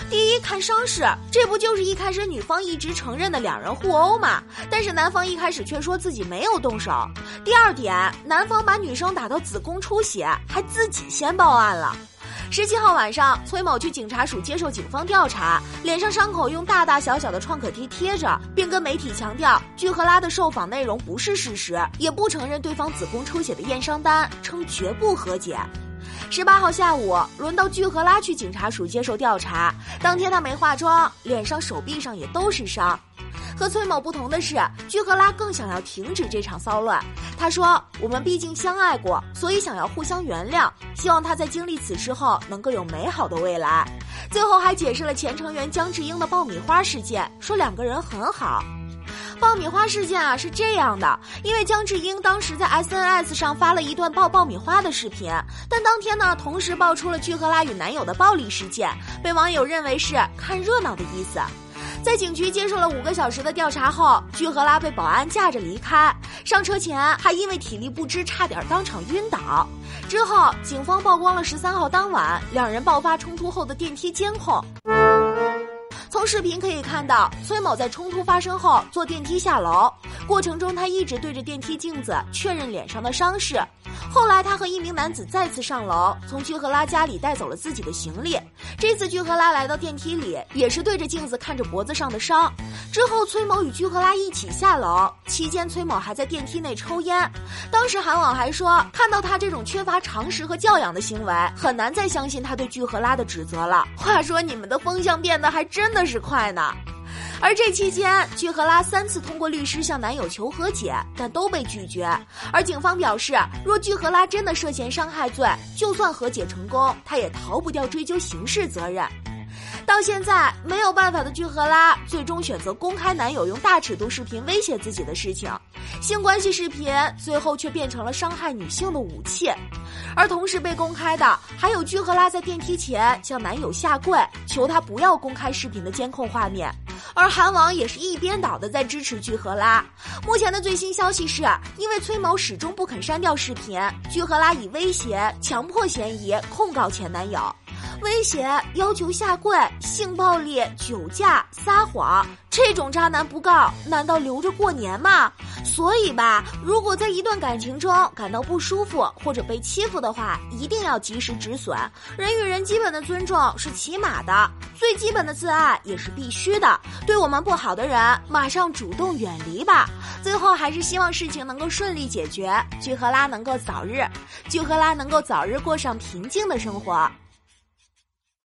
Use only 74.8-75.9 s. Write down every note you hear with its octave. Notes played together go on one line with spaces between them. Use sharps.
D2 A3 A4
D3 A3
A#3 A#4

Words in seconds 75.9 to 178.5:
从视频可以看到，崔某在冲突发生后坐电梯下楼，过程中他一直对着电梯镜子确认脸上的伤势。后来，他和一名男子再次上楼，从具赫拉家里带走了自己的行李。这次具赫拉来到电梯里，也是对着镜子看着脖子上的伤。之后，崔某与具赫拉一起下楼，期间崔某还在电梯内抽烟。当时韩网还说，看到他这种缺乏常识和教养的行为，很难再相信他对具赫拉的指责了。话说，你们的风向变得还真的是快呢。而这期间，具赫拉三次通过律师向男友求和解，但都被拒绝。而警方表示，若具赫拉真的涉嫌伤害罪，就算和解成功，他也逃不掉追究刑事责任。到现在没有办法的具赫拉，最终选择公开男友用大尺度视频威胁自己的事情。性关系视频最后却变成了伤害女性的武器。而同时被公开的，还有具赫拉在电梯前向男友下跪，求他不要公开视频的监控画面。而韩网也是一边倒的在支持具赫拉。目前的最新消息是，因为崔某始终不肯删掉视频，具赫拉以威胁、强迫嫌疑控告前男友，威胁、要求下跪、性暴力、酒驾、撒谎，这种渣男不告，难道留着过年吗？所以吧，如果在一段感情中感到不舒服或者被欺负的话，一定要及时止损。人与人基本的尊重是起码的，最基本的自爱也是必须的。对我们不好的人，马上主动远离吧。最后还是希望事情能够顺利解决，具赫拉能够早日，具赫拉能够早日过上平静的生活。